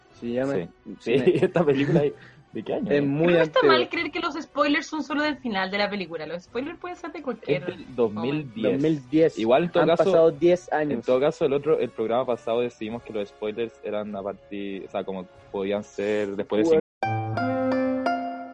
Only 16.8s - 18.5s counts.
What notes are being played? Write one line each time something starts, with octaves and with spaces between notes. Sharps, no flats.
A2 G5
C4 F5
D5
F5